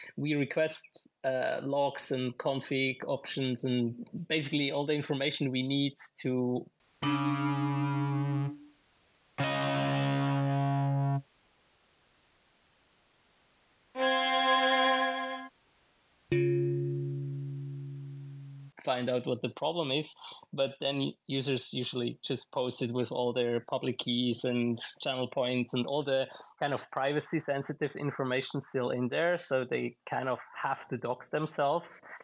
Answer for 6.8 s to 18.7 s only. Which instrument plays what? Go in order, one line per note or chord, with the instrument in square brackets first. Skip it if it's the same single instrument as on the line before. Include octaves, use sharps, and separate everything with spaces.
[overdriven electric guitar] C#3 [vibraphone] D4
[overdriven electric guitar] C#3 D#5
[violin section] C4 F5 C6 G#6
[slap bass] C#3 [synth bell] F4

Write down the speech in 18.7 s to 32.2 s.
find out what the problem is. But then users usually just post it with all their public keys and channel points and all the kind of privacy sensitive information still in there. So they kind of have to dox themselves,